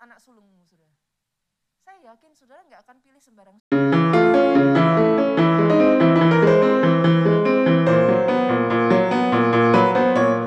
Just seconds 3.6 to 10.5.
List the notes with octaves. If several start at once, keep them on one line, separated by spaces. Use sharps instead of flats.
C#3
E3
A3 F4
C#4
C#3
E3 E4
A3
C#4
E3 E4
G#3
D#4
C4
E3 E4
E4
E3
A#4
G#3 C5
C4
E3
E3
G#3
C4
E3
A#2 C5
F#3
B3
A#2
A#2
F#3
B3
A#2
A#2
F#3 B4
B3 C5
A#2 C#5